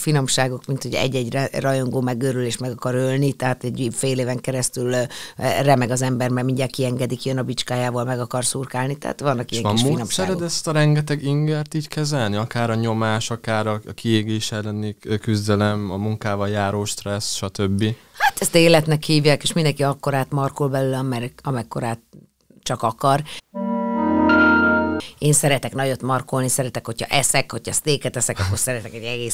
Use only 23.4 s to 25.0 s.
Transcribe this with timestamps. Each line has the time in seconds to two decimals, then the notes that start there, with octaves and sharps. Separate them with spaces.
23.55 G3 A#3
23.95 F2 D#4
24.29 F6